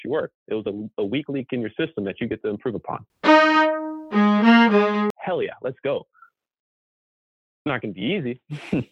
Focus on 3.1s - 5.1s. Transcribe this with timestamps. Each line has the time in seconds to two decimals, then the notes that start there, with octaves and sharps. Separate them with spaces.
3.24 D#4
4.12 G#3
4.42 A#3
4.70 G#3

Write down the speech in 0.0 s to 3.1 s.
you were. It was a, a weak link in your system that you get to improve upon.